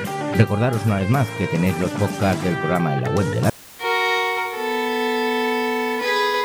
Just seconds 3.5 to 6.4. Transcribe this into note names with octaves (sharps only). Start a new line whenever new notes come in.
F#4 A#4
B3 A4
G#4 B4